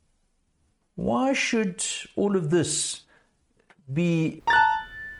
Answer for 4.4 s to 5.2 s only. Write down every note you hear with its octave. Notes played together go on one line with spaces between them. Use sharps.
A5 A#5 F#6 A6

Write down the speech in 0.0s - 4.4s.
Why should all of this be